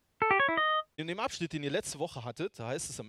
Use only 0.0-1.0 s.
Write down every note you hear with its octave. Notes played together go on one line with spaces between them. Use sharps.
A4
G4
C#5
E4
D#5